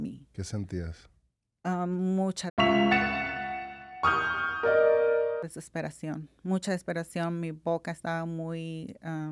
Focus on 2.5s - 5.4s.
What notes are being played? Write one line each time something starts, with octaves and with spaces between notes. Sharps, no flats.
C#2 E5 C#6 B6 F7
F#5 A6 C#7 E7
C#6 D#6 F6 G6
A#4 D5 D#5